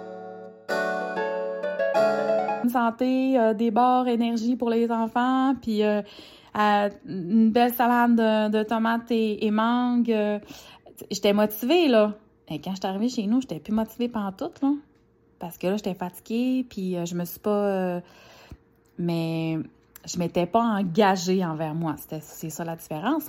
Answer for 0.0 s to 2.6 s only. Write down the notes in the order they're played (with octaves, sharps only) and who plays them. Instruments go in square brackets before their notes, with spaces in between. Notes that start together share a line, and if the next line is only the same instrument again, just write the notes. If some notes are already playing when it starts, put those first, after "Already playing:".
Already playing: [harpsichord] A2 F#3
[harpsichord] F#3 A3 D4 F#4 [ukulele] B4 D5
[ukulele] B4
A4 C#5
B4 D5
C#5 E5
[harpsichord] D3 G#3 C#4 [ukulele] E5 G#5
[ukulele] D5
E5
F#5
G#5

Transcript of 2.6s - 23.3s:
de santé, des barres énergie pour les enfants, puis une belle salade de, tomates et, mangue. j'étais motivée, là. Et quand je suis arrivée chez nous, j'étais plus motivée pendant tout, là. Parce que là, j'étais fatiguée, puis euh, je me suis pas... Euh, mais je m'étais pas engagée envers moi. C'est ça la différence.